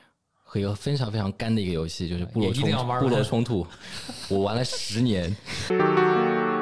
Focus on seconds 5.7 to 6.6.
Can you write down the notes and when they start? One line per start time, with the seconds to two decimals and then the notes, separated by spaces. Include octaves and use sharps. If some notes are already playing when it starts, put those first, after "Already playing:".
Already playing: F#3 F#4 A4
5.79 D#3 G4
5.97 F#4
6.16 A#3